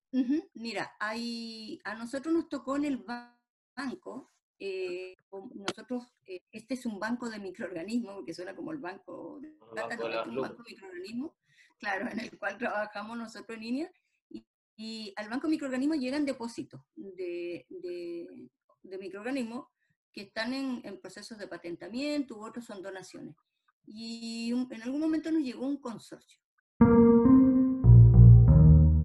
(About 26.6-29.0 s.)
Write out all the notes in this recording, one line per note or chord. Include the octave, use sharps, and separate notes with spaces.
A#3
C4
A#1
A#1
D#2